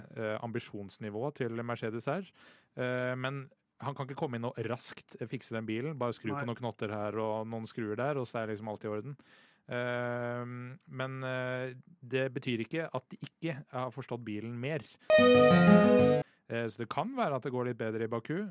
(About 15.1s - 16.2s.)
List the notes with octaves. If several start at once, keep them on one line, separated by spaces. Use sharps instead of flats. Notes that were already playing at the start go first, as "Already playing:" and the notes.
Already playing: D#5
B3
D3
F3
G#3
B3
D3